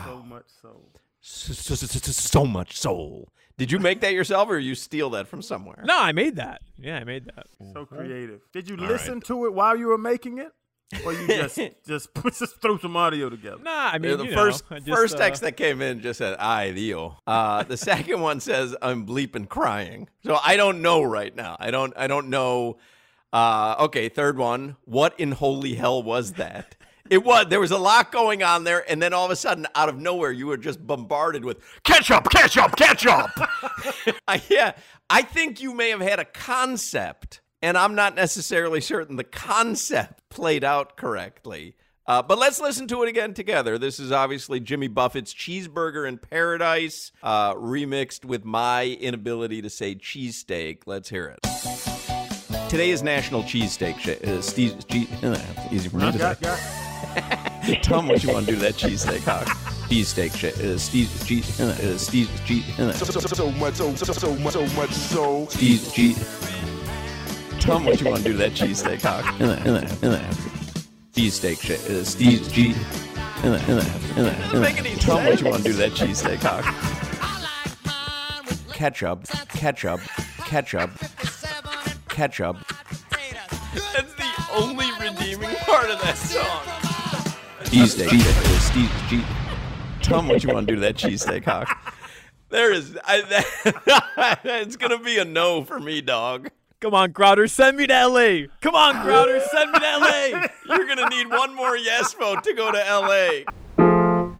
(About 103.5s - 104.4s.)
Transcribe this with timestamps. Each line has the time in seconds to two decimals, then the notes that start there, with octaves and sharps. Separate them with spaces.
103.78 F3 A3 F4 G#4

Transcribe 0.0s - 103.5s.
So much so. So, so, so, so, so much soul. Did you make that yourself or you steal that from somewhere? No, I made that. Yeah, I made that. So uh-huh. creative. Did you All listen right. to it while you were making it? Or you just just put just threw some audio together? Nah, I mean, Yeah, the you first know, just, first uh, text that came in just said "I Dio." Uh, the second one says "I'm bleeping crying." So I don't know right now. I don't. I don't know. Uh, okay, third one. What in holy hell was that? It was. There was a lot going on there, and then all of a sudden, out of nowhere, you were just bombarded with ketchup, ketchup, ketchup. I, yeah, I think you may have had a concept, and I'm not necessarily certain the concept played out correctly. Uh, but let's listen to it again together. This is obviously Jimmy Buffett's Cheeseburger in Paradise, uh, remixed with my inability to say cheesesteak. Let's hear it. Today is National Cheesesteak Day. Uh, Steve, cheese, uh, easy for me to say. Tell them what you want to do to that cheesesteak, Hawk. Cheesesteak shit. Uh, Steve, uh, Steve, cheese, So, so, so, so much, so, so, so much, so much, so. Steve, cheese. Tell them what you want to do to that cheesesteak, Hawk. Cheesesteak shit. Uh, Steve, cheese. Doesn't make any Tell them what you want to do to that cheesesteak, Hawk. Ketchup, ketchup, ketchup, ketchup. That's the only redeeming part of that song. Cheesesteak shit. Uh, Steve, cheese. Tell them what you want to do to that cheesesteak, Hawk. There is, I, that, it's gonna be a no for me, dog. Come on, Crowder, send me to LA. Come on, Crowder, send me to LA. You're gonna need one more yes vote to go to LA.